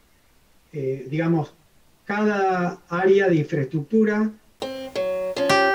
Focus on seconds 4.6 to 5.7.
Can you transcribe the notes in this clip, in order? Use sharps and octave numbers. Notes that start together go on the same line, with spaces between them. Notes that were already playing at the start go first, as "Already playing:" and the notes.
C4
F#3
F3 C#4
G4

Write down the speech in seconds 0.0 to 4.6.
digamos, cada área de infraestructura